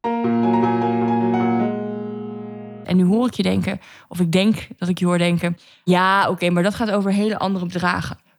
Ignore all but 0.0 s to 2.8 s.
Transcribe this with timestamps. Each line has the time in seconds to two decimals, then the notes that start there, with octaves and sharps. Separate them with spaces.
0.04 A#3 A#5
0.24 A#2
0.43 F#3 G#5
0.53 A#5
0.63 A#2 G#5
0.82 A#3 G#5
1.01 A#2
1.08 G#5
1.20 F#3
1.34 F#5
1.40 A#2
1.59 G#3